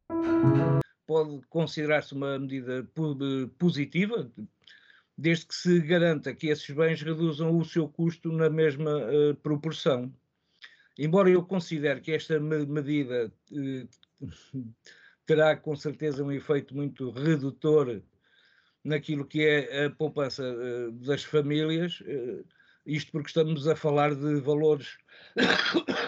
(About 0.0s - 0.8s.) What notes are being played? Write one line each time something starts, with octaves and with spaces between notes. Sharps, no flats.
E4
E4
C#3
E3